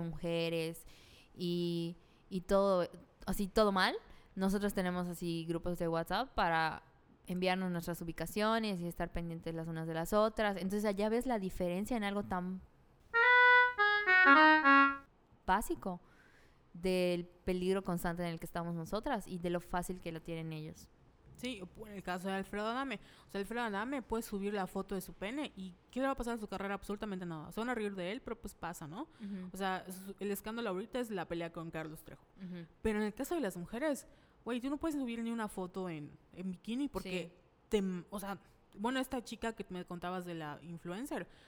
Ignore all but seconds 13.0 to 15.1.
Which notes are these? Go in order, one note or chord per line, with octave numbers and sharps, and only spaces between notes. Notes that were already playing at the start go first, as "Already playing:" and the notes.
A#4
B4
G#4
F#4
C#4
D#4
C#4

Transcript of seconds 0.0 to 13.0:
mujeres y, y todo, así todo mal, nosotros tenemos así grupos de WhatsApp para enviarnos nuestras ubicaciones y estar pendientes las unas de las otras. Entonces allá ves la diferencia en algo tan